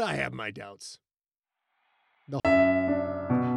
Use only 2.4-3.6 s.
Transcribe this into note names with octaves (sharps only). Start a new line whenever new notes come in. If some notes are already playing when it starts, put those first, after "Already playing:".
F#2 E5
D4
B2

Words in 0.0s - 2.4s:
I have my doubts. The